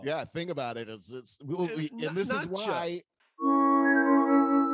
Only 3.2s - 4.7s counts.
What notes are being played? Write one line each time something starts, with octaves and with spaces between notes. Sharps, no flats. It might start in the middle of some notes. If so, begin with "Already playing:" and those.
C#4 E4 A#4 C#6
G#6
G6
C6
C#6
E6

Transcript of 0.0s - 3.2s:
Yeah, think about it. It's, it's well, Uh, we- and this is not why